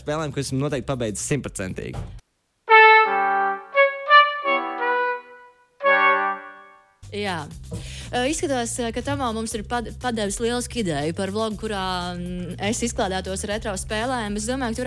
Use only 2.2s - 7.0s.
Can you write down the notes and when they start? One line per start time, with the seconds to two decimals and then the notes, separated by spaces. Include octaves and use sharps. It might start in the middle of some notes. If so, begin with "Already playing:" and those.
2.69 A4
3.04 G3 C#4 G4
3.74 C#5
4.08 D5
4.43 B3 E4 G4 C#5
4.79 B4
5.83 G3 D4 G4 C#5